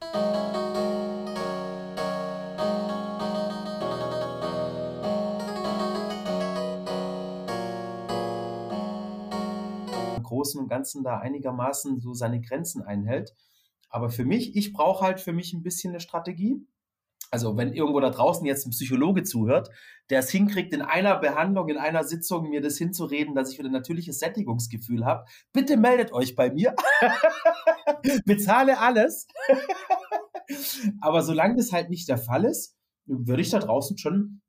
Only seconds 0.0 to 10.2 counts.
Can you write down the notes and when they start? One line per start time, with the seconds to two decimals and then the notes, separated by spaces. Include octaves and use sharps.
0.02 E4
0.13 G#2 D#3 F#3 D#4
0.34 C#4 E4
0.54 D#4 F#4
0.75 G#2 D#3 F#3 F#4 A#4
1.27 D#5
1.36 F#2 D#3 F#3 A#4 C#5
1.97 F#2 D#3 F#3 A#4 C#5
2.58 G#2 D#3 F#3 D#4
2.89 C#4
3.20 G#2 D#3 F#3 D#4
3.35 D#4
3.50 D#4
3.66 D#4
3.81 E2 B2 F#3 C#4
3.91 D#4
4.01 C#4
4.11 D#4
4.21 C#4
4.42 E2 B2 F#3 D#4
5.03 G#2 D#3 F#3
5.40 A#4
5.48 G#4
5.56 F#4
5.64 G#2 D#3 F#3 C#4 E4
5.79 D#4 F#4
5.95 E4 G#4
6.10 D#5 F#5
6.25 F#2 D#3 F#3 D#5 F#5
6.41 C#5 E5
6.56 B4 D#5
6.87 F#2 D#3 F#3 B4 D#5
7.48 A#2 F#3 A#4 C#5
8.09 A#2 F#3 G#4 B4
8.70 G#2 F#3
9.31 G#2 F#3 F#4 A#4
9.88 B4
9.93 A#2 F#3 F#4 A#4